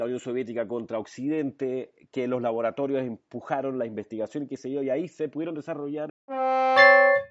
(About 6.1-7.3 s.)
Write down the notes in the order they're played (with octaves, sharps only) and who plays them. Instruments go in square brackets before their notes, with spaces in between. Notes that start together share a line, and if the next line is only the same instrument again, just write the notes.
[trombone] C4
[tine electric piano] C#5 A6 C7